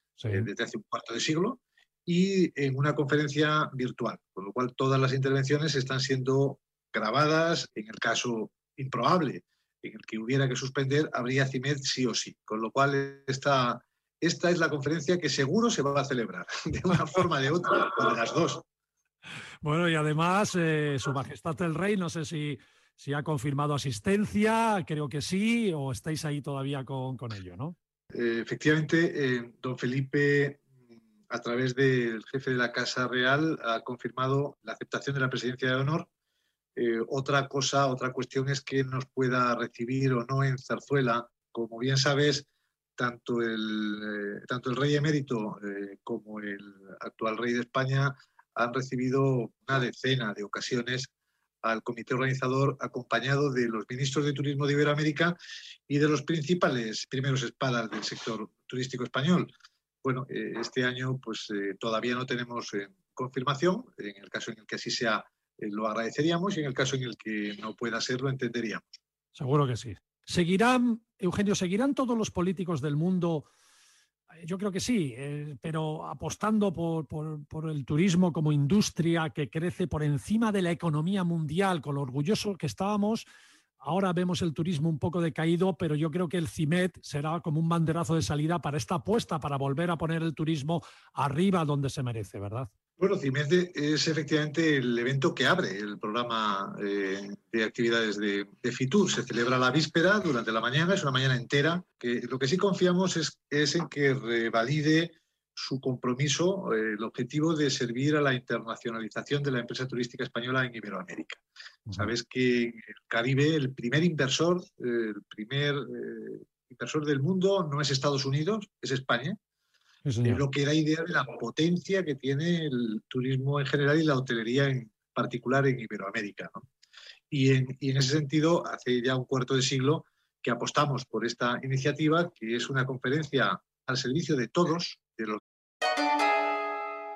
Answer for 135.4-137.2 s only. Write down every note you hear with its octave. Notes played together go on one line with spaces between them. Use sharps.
D#5 F#5 C#6
D4 D5 A5
G#4 E5 D#6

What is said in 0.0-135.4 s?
eh, desde hace un cuarto de siglo, y en una conferencia virtual, con lo cual todas las intervenciones están siendo grabadas. En el caso improbable en el que hubiera que suspender, habría CIMED sí o sí, con lo cual esta, esta es la conferencia que seguro se va a celebrar, de una forma o de otra, o de las dos. Bueno, y además, eh, Su Majestad el Rey, no sé si si ha confirmado asistencia, creo que sí, o estáis ahí todavía con, ello, ¿no? Eh, efectivamente, eh, don Felipe, a través del jefe de la Casa Real, ha confirmado la aceptación de la presidencia de honor Eh, otra cosa, otra cuestión es que nos pueda recibir o no en Zarzuela. Como bien sabes, tanto el, tanto el rey emérito como el actual rey de España han recibido una decena de ocasiones al comité organizador acompañado de los ministros de turismo de Iberoamérica y de los principales primeros espadas del sector turístico español. Bueno, este año pues todavía no tenemos confirmación. En el caso en el que así sea, eh, lo agradeceríamos y en el caso en el que no pueda ser, lo entenderíamos. Seguro que sí. ¿Seguirán, Eugenio, seguirán todos los políticos del mundo? Yo creo que sí, eh, pero apostando por, por, el turismo como industria que crece por encima de la economía mundial, con lo orgulloso que estábamos. Ahora vemos el turismo un poco decaído, pero yo creo que el CIMET será como un banderazo de salida para esta apuesta, para volver a poner el turismo arriba donde se merece, ¿verdad? Bueno, CIMED es efectivamente el evento que abre el programa eh, de actividades de, FITUR. Se celebra la víspera durante la mañana, es una mañana entera. Que lo que sí confiamos es, es en que revalide su compromiso, eh, el objetivo de servir a la internacionalización de la empresa turística española en Iberoamérica. Sabes que en el Caribe el primer inversor, el primer eh, inversor del mundo no es Estados Unidos, es España es lo que da idea de la potencia que tiene el turismo en general y la hotelería en particular en Iberoamérica. Y, en, ese sentido, hace ya un cuarto de siglo que apostamos por esta iniciativa, que es una conferencia al servicio de todos, de los